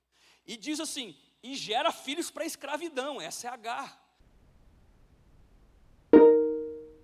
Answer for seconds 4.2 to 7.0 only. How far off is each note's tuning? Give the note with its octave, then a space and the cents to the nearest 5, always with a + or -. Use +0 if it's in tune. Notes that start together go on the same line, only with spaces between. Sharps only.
D#4 +0 A#4 +0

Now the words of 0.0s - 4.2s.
E diz assim: e gera filhos para a escravidão, essa é Agar.